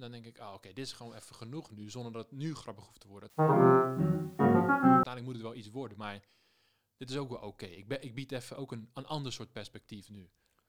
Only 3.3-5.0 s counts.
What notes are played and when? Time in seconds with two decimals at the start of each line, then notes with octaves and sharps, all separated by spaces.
3.39 D#3
3.48 C#3
3.53 C3 F3 G#3 C#4 F4
3.96 F2 D#3 F#3
4.39 G#2 C#3 F#3 A#3 C#4 F#4
4.54 F3
4.69 C#4
4.82 C3 F#3 C4